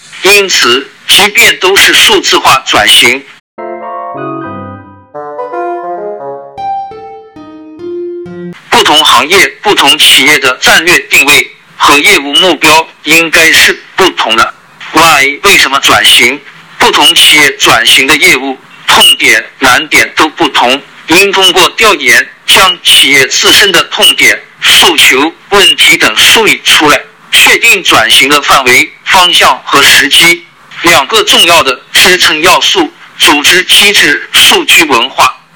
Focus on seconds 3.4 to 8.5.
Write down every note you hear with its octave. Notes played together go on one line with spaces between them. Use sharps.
A3 F4 C5 E5 A#5 C7
C5 D5 F5 A#5 B5 C#6
C#3 E4 F#4 D#6 F#6
G2 C4 B5 D#6 G6
D3
B4
F4
F3
G#3
C#3
G5
A4
D#4
F4
F3